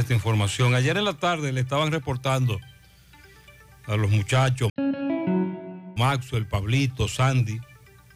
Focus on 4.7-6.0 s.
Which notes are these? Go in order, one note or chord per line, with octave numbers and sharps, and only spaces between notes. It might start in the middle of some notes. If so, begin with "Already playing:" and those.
C#4
C#4
E4
F#3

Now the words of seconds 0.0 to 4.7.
esta información. Ayer en la tarde le estaban reportando a los muchachos,